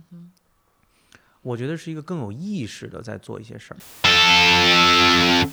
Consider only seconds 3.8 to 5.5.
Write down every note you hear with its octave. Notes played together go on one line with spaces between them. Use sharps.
F2 A4